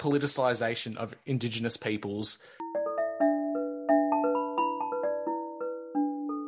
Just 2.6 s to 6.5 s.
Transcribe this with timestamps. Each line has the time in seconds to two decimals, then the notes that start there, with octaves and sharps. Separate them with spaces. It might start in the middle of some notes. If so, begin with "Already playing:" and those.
Already playing: E4
2.75 D5
2.86 A4
2.98 E5
3.20 D4 E5
3.55 B4
3.89 D4 E5
4.12 A5
4.24 B4
4.35 B5
4.58 E4 B5
4.81 A5
4.92 B4
5.03 D5
5.27 E4
5.61 B4
5.95 D4
6.29 A4